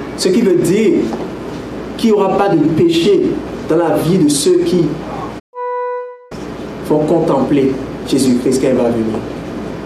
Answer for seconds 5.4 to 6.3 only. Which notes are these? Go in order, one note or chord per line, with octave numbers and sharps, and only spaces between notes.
B4